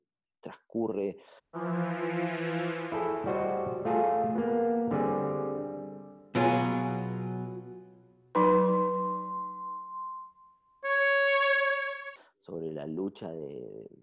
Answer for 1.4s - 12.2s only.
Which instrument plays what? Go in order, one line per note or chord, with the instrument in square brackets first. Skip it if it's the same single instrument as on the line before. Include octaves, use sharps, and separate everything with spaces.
[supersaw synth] E3 F3
[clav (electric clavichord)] E4 G#4 A4
G3 F#4 C5 D#5
A3 F4 G#4 A4
A#3 B3
D3 G3 C4 G#4
[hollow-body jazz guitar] B2 F#3 F4 G#4
[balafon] F#3 D#4 B4 [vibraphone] C6
[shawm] C#5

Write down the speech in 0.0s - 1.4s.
transcurre